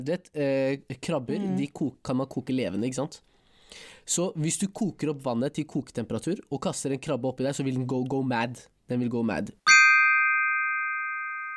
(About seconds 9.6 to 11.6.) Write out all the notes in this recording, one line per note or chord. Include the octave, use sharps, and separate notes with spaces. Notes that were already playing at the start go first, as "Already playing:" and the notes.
D#6 G6 C7 D7 D#7